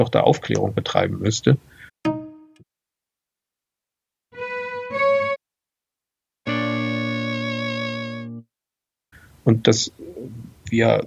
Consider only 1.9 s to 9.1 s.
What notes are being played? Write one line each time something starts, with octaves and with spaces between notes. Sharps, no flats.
D#4
B4
C#5
A#2 D4 C#5 D5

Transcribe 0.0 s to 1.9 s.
doch da Aufklärung betreiben müsste.